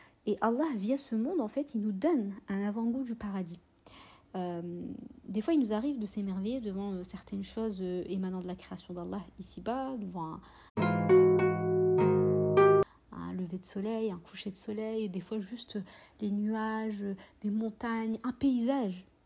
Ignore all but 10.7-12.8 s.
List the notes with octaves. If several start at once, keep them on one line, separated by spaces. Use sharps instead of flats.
G#2 E3 F4
F#4
F#4
G#2 D#3
G4